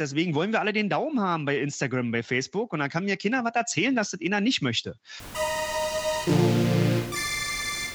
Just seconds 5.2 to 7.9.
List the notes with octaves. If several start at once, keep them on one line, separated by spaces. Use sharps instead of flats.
D#5 A#5 B5
A#2 D3 F3
D6 A6 C7